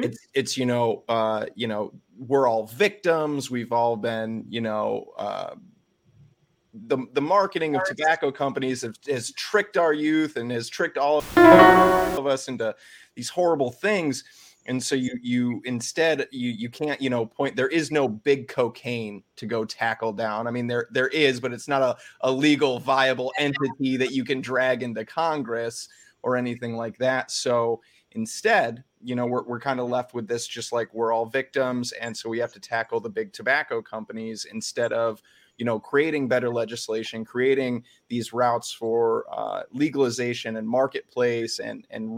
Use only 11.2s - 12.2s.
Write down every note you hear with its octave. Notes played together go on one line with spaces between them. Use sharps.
F4
E4
F#3
F#4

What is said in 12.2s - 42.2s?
of us into these horrible things. And so you you instead you you can't you know point there is no big cocaine to go tackle down. I mean there there is but it's not a, a legal viable entity that you can drag into congress or anything like that. So instead you know we're, we're kind of left with this just like we're all victims and so we have to tackle the big tobacco companies instead of you know creating better legislation creating these routes for uh, legalization and marketplace and and